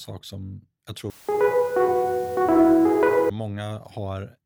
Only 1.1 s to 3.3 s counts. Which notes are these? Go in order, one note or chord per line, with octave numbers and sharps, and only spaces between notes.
G#4
B4
F#4
F#4
E4
G#4
B4